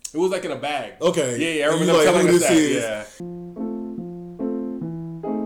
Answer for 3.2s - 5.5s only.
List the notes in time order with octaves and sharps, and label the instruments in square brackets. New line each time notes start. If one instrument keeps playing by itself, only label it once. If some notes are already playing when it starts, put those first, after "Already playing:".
Already playing: [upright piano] F3
A3 C4 F4 A4
F3
A3 C4 F4 A4
E3
A3 C4 D#4 G#4